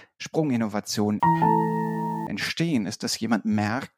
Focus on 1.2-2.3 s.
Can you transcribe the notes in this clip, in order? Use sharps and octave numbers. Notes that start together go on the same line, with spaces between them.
E3 A#5
A3 A5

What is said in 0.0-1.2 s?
Sprunginnovationen